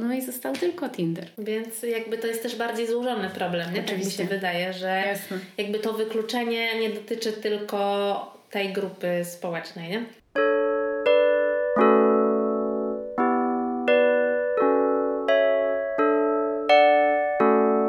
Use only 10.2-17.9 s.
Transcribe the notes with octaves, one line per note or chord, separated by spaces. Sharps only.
D4 A4 C#5
B4 D5
A3 C#4 F#4 A4
B3 E4 G4
B4 D5
C#4 F#4 A4
C#5 E5
D4 A4
D5 F#5
A3 C#4 F#4 A4